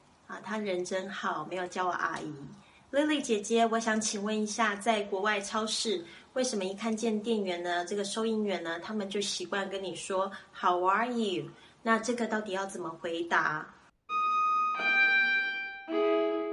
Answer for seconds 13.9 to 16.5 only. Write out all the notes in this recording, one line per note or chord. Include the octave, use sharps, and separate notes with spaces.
D#6
G5
E4 G#4